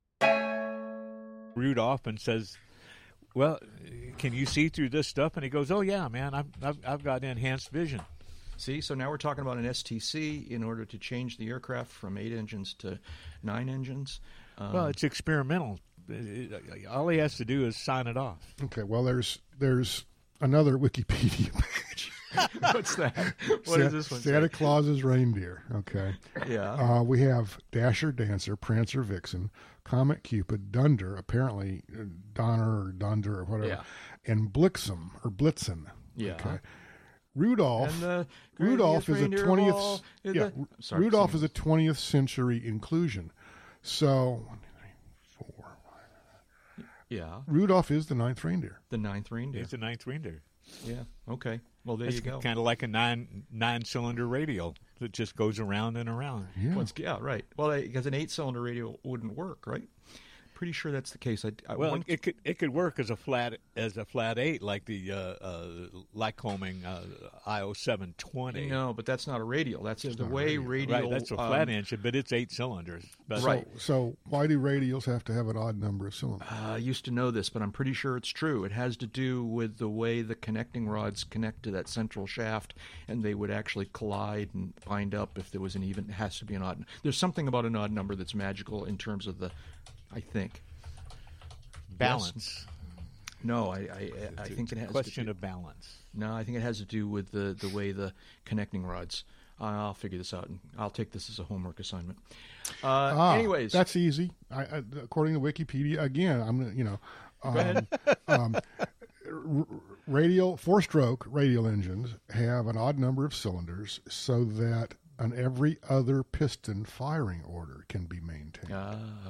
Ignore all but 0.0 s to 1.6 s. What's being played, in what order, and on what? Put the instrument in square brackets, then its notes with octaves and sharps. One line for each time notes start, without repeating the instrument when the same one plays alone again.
[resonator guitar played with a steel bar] A3 C#5 E5 G#5